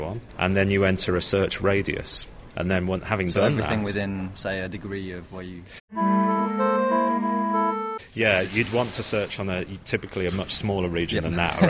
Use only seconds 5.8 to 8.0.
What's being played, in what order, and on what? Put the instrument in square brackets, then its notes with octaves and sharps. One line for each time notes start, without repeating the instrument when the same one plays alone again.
[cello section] G3 A3 [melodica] E4
[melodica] A4
[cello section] G#3 A#3
[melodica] C5
E4
E4
A4